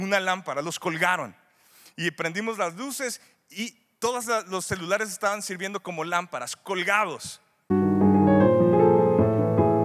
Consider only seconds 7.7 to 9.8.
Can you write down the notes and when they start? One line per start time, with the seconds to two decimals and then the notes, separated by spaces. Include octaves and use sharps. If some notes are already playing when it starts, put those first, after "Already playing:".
Already playing: G2 F#4
7.81 D#3
8.01 G2 G#4
8.14 G#4
8.21 D#3
8.27 C#5
8.40 A#2 C5
8.60 F3
8.73 G#4
8.79 A#2 A4
8.98 F3
9.18 A2
9.38 E3
9.58 A2 G#4